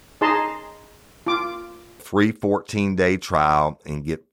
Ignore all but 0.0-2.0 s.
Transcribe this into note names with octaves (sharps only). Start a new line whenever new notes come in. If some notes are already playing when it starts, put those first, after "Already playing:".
D#4 G#4 D#5 A5 A#5 C6
F4 D6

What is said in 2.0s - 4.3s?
free 14 day trial and get